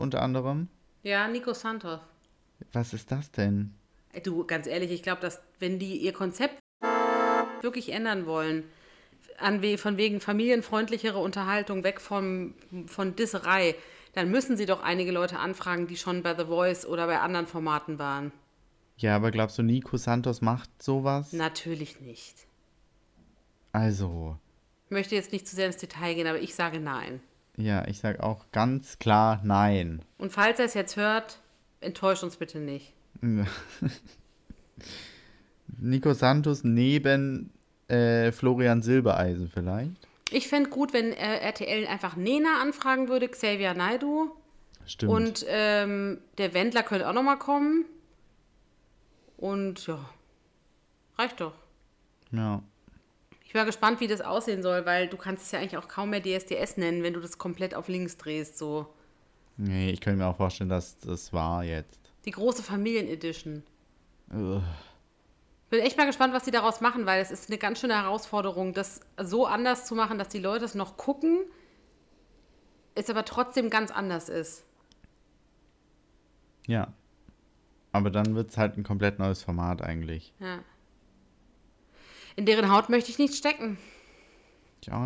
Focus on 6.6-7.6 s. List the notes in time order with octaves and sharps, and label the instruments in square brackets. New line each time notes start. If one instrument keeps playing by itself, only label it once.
[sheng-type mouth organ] A#3 C4 E4 A4 F5 A5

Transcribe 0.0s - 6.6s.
unter anderem? Ja, Nico Santos. Was ist das denn? Du, ganz ehrlich, ich glaube, dass wenn die ihr Konzept